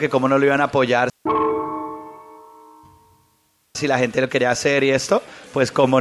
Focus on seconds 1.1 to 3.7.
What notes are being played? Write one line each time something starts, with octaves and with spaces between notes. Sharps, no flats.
D#4 A4 C6 C#6